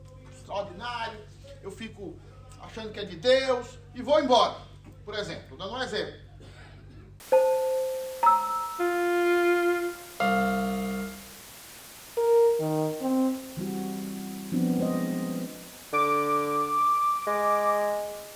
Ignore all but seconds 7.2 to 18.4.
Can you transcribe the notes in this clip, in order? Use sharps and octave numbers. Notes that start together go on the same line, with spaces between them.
C5 A5
A#5 E6
F4
C2 F5
A#4
D#3
C4
E3 G3 C4 F#4
F3 B3 C4 D4
G#3 C5 D#5
D3 D6
G#3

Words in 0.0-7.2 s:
Extraordinário, eu fico achando que é de Deus e vou embora. Por exemplo, dando um exemplo.